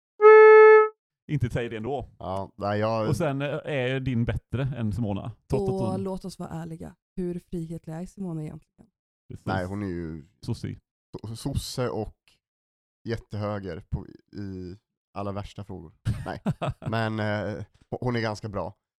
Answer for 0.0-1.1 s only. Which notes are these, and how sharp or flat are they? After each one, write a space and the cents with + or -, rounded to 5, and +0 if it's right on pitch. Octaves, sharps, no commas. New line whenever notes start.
A4 -25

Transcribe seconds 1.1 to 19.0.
inte säger det ändå. Ja, nej, jag, Och sen eh, är din bättre än Simona. Och hon... låt oss vara ärliga. Hur frihetlig är Simona egentligen? Precis. nej, hon är ju Soci. so- sosse och jättehöger på, i alla värsta frågor. Nej, men eh, hon är ganska bra.